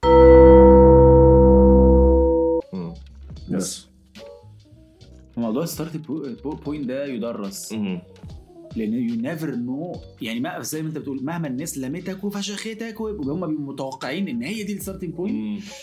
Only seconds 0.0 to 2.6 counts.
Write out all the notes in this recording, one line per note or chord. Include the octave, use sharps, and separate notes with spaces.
C2 E4 B4 A#5